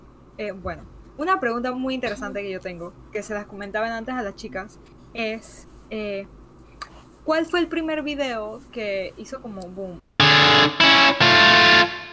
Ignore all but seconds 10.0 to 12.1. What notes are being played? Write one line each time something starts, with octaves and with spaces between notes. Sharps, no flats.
D3 G#4
C#4 E4
A3 F4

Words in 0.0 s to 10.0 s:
Eh, bueno, una pregunta muy interesante que yo tengo, que se las comentaban antes a las chicas, es eh, ¿cuál fue el primer video que hizo como boom?